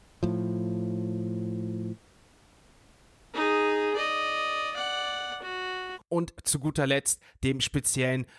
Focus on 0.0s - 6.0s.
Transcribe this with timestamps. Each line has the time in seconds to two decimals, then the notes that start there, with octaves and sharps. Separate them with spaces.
0.23 A2 F3
3.34 D#4 G#4
3.95 D5 D#5
4.74 D5 F#5
5.42 F#4